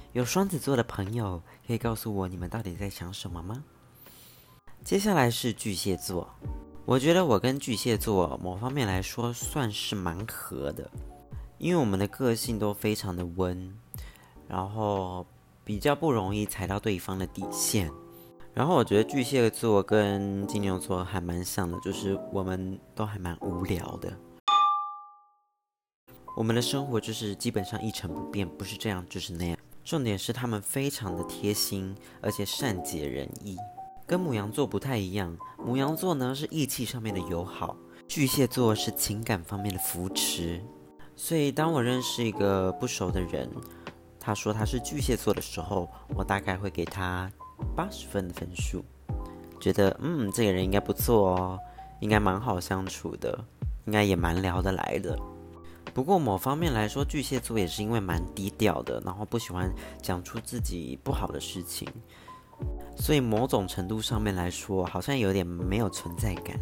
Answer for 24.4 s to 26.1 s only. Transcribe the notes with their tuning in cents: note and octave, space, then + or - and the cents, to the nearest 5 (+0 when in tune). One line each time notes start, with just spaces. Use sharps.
G#5 -10 D6 +15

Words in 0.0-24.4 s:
有双子座的朋友可以告诉我，你们到底在想什么吗？接下来是巨蟹座。我觉得我跟巨蟹座某方面来说算是蛮合的，因为我们的个性都非常的温，然后比较不容易踩到对方的底线。然后我觉得巨蟹座跟金牛座还蛮像的，就是我们都还蛮无聊的，